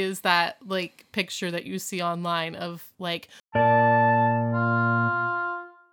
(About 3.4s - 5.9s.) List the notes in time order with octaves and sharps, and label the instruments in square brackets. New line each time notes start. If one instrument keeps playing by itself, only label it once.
[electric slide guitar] A#2 A#4 D5 [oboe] A5
[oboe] F4